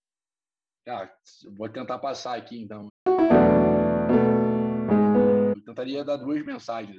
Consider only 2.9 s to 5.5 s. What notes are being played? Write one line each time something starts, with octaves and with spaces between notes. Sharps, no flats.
F#4
E4
E2 B2 F#3 A3 D4
B2 A3
G#2 G#3
B3